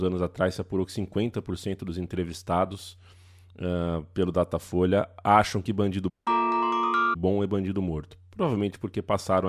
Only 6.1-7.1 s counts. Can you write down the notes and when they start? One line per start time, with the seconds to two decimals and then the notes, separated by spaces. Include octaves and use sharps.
6.27 A#3 F4 A4 A#5 D6
6.52 A#5
6.63 C6
6.72 D6
6.83 D#6
6.94 D6 F6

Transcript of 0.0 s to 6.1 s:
anos atrás se apurou que 50% dos entrevistados uh, pelo Datafolha acham que bandido